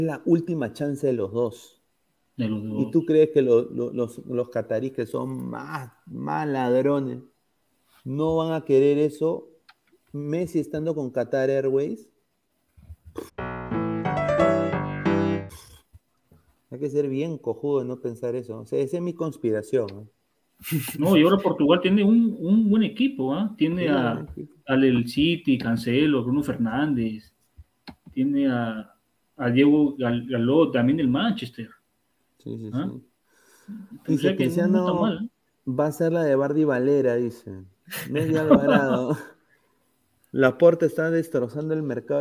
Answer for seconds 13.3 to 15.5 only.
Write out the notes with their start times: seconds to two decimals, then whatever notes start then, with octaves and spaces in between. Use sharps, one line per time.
13.38 B1
13.71 A2 E3
14.05 G1 F#5
14.17 E5
14.28 D5
14.38 G2 E3 C#5 E5
14.73 G1
15.05 G2 E3